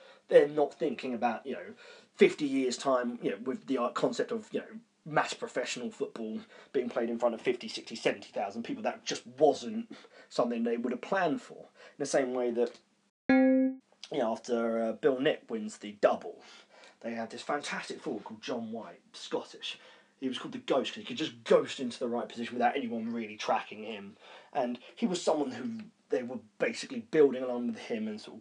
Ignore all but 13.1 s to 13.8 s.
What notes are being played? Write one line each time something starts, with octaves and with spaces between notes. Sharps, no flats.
C4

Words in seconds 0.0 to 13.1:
They're not thinking about, you know, 50 years' time, you know, with the uh, concept of, you know, mass professional football being played in front of 50, 60, 70,000 people. That just wasn't something they would have planned for. In the same way that,